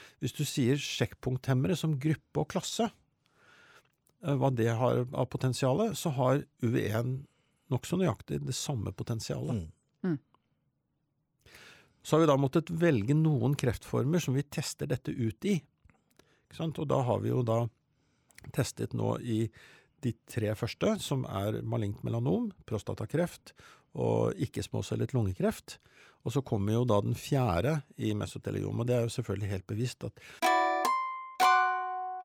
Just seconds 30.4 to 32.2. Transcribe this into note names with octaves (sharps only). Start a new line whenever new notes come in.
E4 F#4 D5
C6
F#4 F#5 C6 D6